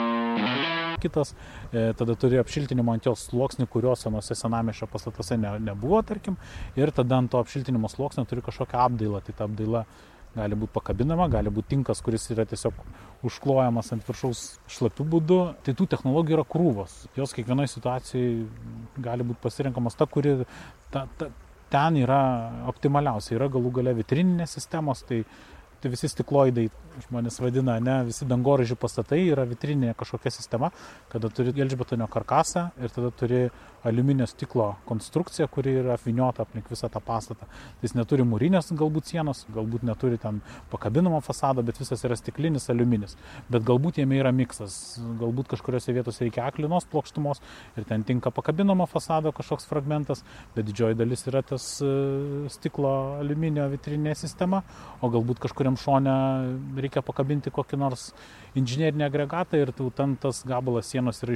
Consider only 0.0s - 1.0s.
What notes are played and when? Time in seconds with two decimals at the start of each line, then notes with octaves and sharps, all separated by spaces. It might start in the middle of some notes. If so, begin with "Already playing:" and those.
Already playing: A#2
0.37 G#2
0.46 B2
0.54 C#3
0.63 E3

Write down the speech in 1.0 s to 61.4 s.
kitas, e, tada turi apšiltinimo ant jos sluoksnį, kurios senose senamišio pastatuose ne, nebuvo, tarkim, ir tada ant to apšiltinimo sluoksnio turi kažkokią apdailą, tai ta apdaila gali būti pakabinama, gali būti tinkas, kuris yra tiesiog užklojamas ant viršaus šlapių būdu. Tai tų technologijų yra krūvos. Jos kiekvienoje situacijoje gali būti pasirinkamas ta, kuri ta, ta, ten yra optimaliausia. Yra galų gale vitrininės sistemos, tai tai visi stikloidai žmonės vadina, ne, visi dangoraižių pastatai yra vitrinė kažkokia sistema, kada turi gelžbetonio karkasą ir tada turi aliuminio stiklo konstrukciją, kuri yra apviniota aplink visą tą pastatą. Jis neturi mūrinės galbūt sienos, galbūt neturi ten pakabinamo fasado, bet visas yra stiklinis aliuminis. Bet galbūt jame yra miksas, galbūt kažkuriuose vietose reikia aklinos plokštumos ir ten tinka pakabinamo fasado kažkoks fragmentas, bet didžioji dalis yra tas e, stiklo aliuminio vitrinė sistema, o galbūt kažkuria kažkuriam šone reikia pakabinti kokį nors inžinierinį agregatą ir ten tas gabalas sienos yra